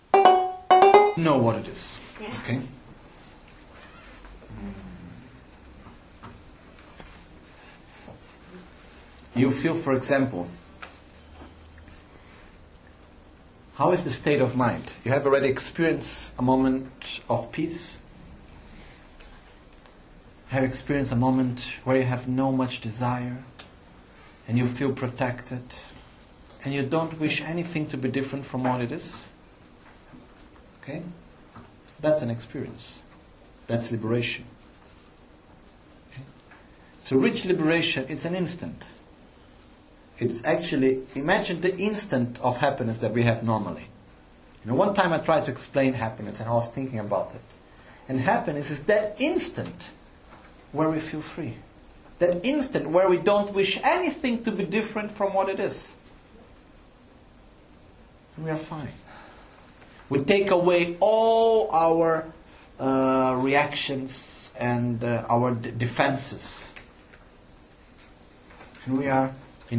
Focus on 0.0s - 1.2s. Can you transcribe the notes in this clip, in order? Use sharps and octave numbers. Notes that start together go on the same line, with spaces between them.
G4
F#4
F#4
G4
G#4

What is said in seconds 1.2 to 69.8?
know what it is? Yeah. Okay. You feel, for example, how is the state of mind? You have already experienced a moment of peace? Have experienced a moment where you have no much desire and you feel protected and you don't wish anything to be different from what it is? Okay? That's an experience. That's liberation. Okay? To reach liberation, it's an instant. It's actually, imagine the instant of happiness that we have normally. You know, one time I tried to explain happiness and I was thinking about it. And happiness is that instant where we feel free. That instant where we don't wish anything to be different from what it is. And we are fine. We take away all our uh, reactions and uh, our d- defenses. And we are in